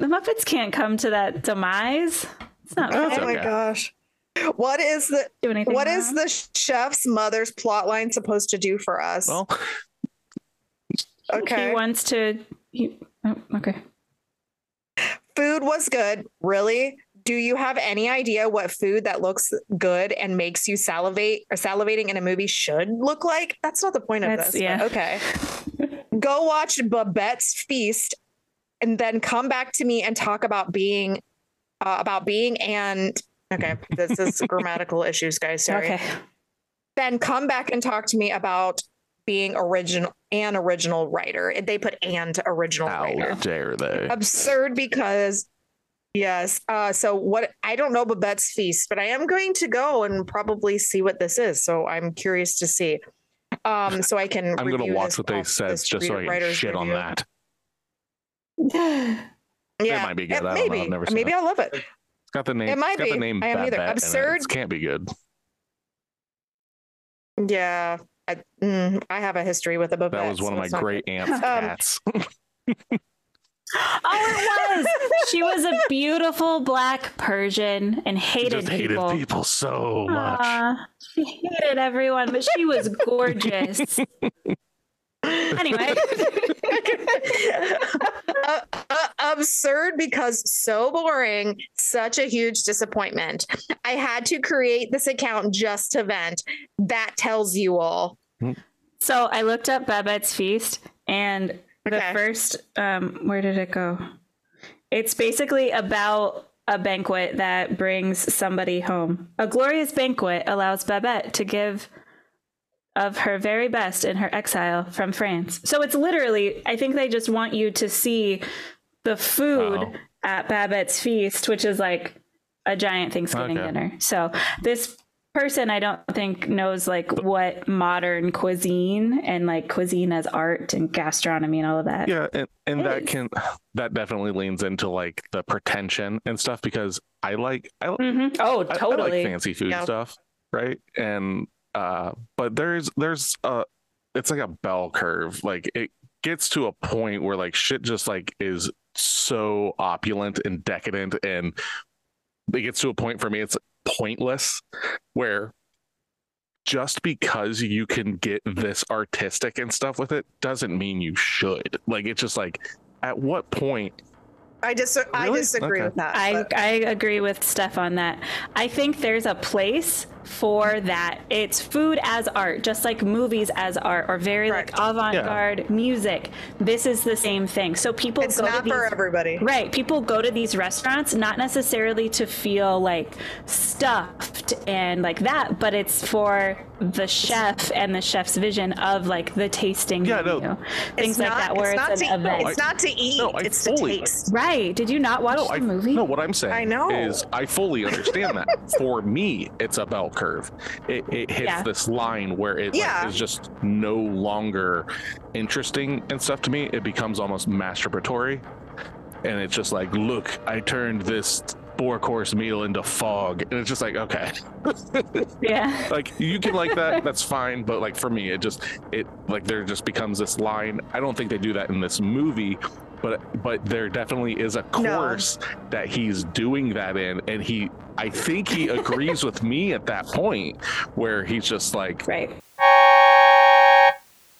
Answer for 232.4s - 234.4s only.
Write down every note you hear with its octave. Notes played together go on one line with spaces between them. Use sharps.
C#5 G5 G#5 A#5 C#6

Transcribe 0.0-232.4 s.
The Muppets can't come to that demise. It's not oh fair. my gosh. What is the Do anything what is wrong. the chef's mother's plot line supposed to do for us? Well, okay. He wants to. He, oh, okay. food was good. Really? Do you have any idea what food that looks good and makes you salivate or salivating in a movie should look like? That's not the point of That's- this. yeah. Okay. Go watch Babette's Feast and then come back to me and talk about being uh, about being and okay, this is grammatical issues, guys. Sorry. Okay. Then come back and talk to me about being original an original writer. They put and original how writer dare they? absurd because yes uh so what i don't know babette's feast but i am going to go and probably see what this is so i'm curious to see um so i can I'm gonna watch what they said just so I can writer's shit on that. yeah might be good. Yeah, I don't know. maybe I've never seen maybe it. i'll love it It's got the name. It might it's got be. the name I am neither. Babette in. Absurd. It can't be good. yeah I, mm, I have a history with a babette That was one so of my great good. aunt's Um, cats. Oh, it was. she was a beautiful black Persian and She hated just hated people. people so much. Aw, she hated everyone, but she was gorgeous. anyway, uh, uh, absurd because so boring, such a huge disappointment. I had to create this account just to vent. That tells you all. so I looked up Babette's Feast, and the Okay. first, um, where did it go? It's basically about a banquet that brings somebody home. A glorious banquet allows Babette to give of her very best in her exile from France. So it's literally, I think they just want you to see the food Wow. at Babette's Feast, which is like a giant Thanksgiving Okay. dinner. So this person I don't think knows like what modern cuisine and like cuisine as art and gastronomy and all of that. Yeah, and, and It that is. can that definitely leans into like the pretension and stuff because I like I, Mhm. Oh, I- I, totally. like fancy food Yeah. stuff, right? And uh but there's there's uh it's like a bell curve. Like it gets to a point where like shit just like is so opulent and decadent and it gets to a point for me it's pointless where just because you can get this artistic and stuff with it doesn't mean you should. Like it's just like at what point I dis- I disagree Okay. with that. I, but- I agree with Steph on that. I think there's a place for that. It's food as art, just like movies as art, or very Correct. like avant-garde music. This is the same thing. So people it's go not to these, for everybody. Right. People go to these restaurants not necessarily to feel like stuffed and like that, but it's for the chef and the chef's vision of like the tasting Yeah, no. menu. Things It's like not, that where it's, it's, not an to, event. it's not to eat. No, I it's fully- to taste. right. Did you not watch No, the I movie? no. What I'm saying I know. is I fully understand that. For me, it's a bell curve. It, it hits Yeah. this line where it like, is just no longer interesting and stuff to me. It becomes almost masturbatory, and it's just like, look, I turned this four course meal into fog, and it's just like, okay, Yeah. like you can like that, that's fine. But like for me, it just it like there just becomes this line. I don't think they do that in this movie. But, but there definitely is a No. course that he's doing that in and he i think he agrees with me at that point where he's just like Right.